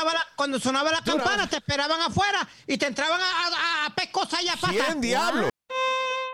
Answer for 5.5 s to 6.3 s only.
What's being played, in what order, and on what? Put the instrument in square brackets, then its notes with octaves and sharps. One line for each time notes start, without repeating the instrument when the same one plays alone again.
[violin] C5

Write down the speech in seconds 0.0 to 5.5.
sonaba la, cuando sonaba la Tú no- campana, te esperaban afuera y te entraban a, a, a pescosas allá para ¿Quién diablo?